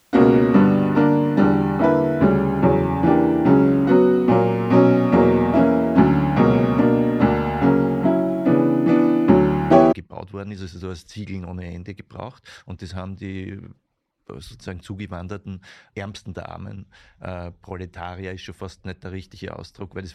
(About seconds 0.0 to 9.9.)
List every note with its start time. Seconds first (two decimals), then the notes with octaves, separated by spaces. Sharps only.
0.13 C#2 B2 A#3 C#4 F#4
0.54 G2 D3 G3 B3 D4
0.95 D3 A#3 D4 A#4
1.37 E2 D3 G3
1.79 D3 A#3 E4 B4
2.21 D2 C#3 G3
2.62 E2 C#3 F#3
3.03 E3 A#3 D4 G4
3.45 C#2 C#3 F#3 C#4
3.87 F#3 B3 F#4
4.28 A#2 F#3 A#3
4.70 B2 F#3 C#4
5.12 E2 B2 F#3 A#3
5.53 E3 A#3 C#4 E4
5.95 D2 D3 F#3 C#4
6.36 C#2 B2 F#3 A#3 C#4
6.78 B2 A#3 D4
7.19 D2 D3 A#3 D4
7.61 C#3 F#3 A#3 C#4
8.03 F#3 C#4 E4
8.45 C#3 E3 B3 D4
8.86 E3 B3 D4
9.28 D2 D3 F#3
9.70 E3 B3 E4 G4 C#5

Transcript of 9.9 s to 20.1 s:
gebaut worden ist, also du hast Ziegeln ohne Ende gebraucht. Und das haben die sozusagen zugewanderten Ärmsten der Armen. Äh, Proletarier ist schon fast nicht der richtige Ausdruck, weil es